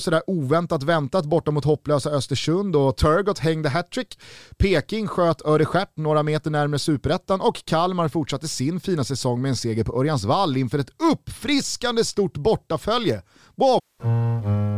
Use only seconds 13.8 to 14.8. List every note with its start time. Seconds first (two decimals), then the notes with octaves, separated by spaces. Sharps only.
14.01 A#2
14.42 G#2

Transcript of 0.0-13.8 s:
sådär oväntat väntat borta mot hopplösa Östersund och Turgot hängde hattrick. Peking sköt Örestjärt några meter närmare superettan och Kalmar fortsatte sin fina säsong med en seger på Örjansvall inför ett uppfriskande stort bortafölje. Bra